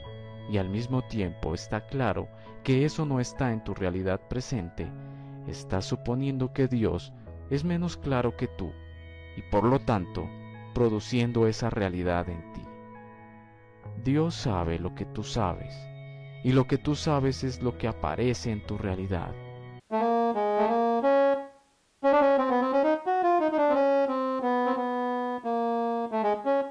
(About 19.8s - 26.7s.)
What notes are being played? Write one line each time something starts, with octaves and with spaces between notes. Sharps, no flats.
A3
A#3
G#3
A3
A#3
C#4
C#4
D4
C#4
C4
B3
C4
C#4
D#4
F#4
F4
D#4
D#4
D4
C4
C#4
C4
B3
C4
B3
A#3
A3
G#3
C#4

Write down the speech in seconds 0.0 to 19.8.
y al mismo tiempo está claro que eso no está en tu realidad presente, estás suponiendo que Dios es menos claro que tú y por lo tanto produciendo esa realidad en ti. Dios sabe lo que tú sabes y lo que tú sabes es lo que aparece en tu realidad.